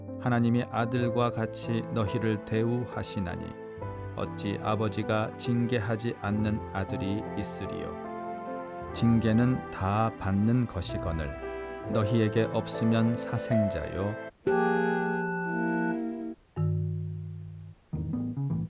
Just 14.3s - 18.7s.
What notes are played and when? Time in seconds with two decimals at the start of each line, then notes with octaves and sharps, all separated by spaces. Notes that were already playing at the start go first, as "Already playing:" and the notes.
14.47 F3 A#3 G4 G#4 A5 F#6
15.48 A#3 E4
16.56 G2 D#3
17.93 D#1 E2 G#2 D#3
18.13 A1 B3
18.37 C#3
18.50 G1 C2 A2 E3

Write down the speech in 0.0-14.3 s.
하나님이 아들과 같이 너희를 대우하시나니 어찌 아버지가 징계하지 않는 아들이 있으리요? 징계는 다 받는 것이거늘 너희에게 없으면 사생자요